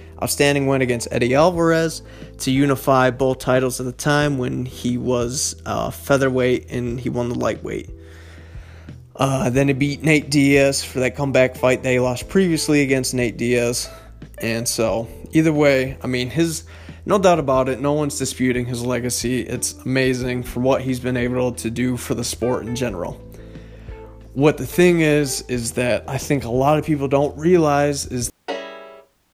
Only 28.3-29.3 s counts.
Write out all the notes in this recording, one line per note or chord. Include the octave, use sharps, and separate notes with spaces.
G3 C#4 E4 G#4 A#4